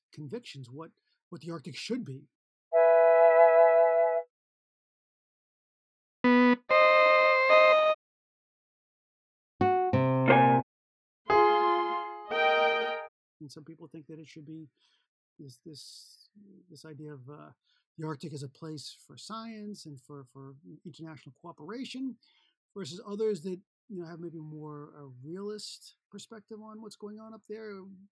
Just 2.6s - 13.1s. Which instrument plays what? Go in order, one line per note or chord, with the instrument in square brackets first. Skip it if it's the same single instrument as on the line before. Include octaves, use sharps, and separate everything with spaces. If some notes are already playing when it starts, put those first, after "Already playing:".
[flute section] B4 E5 G#5
[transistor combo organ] B3
[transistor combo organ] C5 [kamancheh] D#5
[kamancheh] D#5
[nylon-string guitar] F#4
C3
[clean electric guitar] A#2 C5 G#5
[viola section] F4 C6 [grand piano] G#4
[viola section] A#4 D#5 G5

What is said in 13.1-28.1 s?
and some people think that it should be this this this idea of uh, the Arctic as a place for science and for for international cooperation, versus others that you know have maybe more a realist perspective on what's going on up there